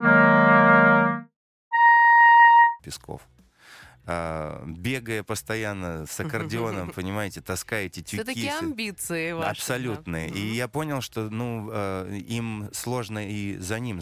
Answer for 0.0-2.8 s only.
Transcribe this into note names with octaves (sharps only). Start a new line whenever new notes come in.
D#3 F#3 G#3 A#3
A#5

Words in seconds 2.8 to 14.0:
Песков. А, бегая постоянно с аккордеоном, понимаете, таская эти тюки. Все-таки амбиции ваши. Абсолютные. да. И я понял, что ну, э, им сложно и за ним,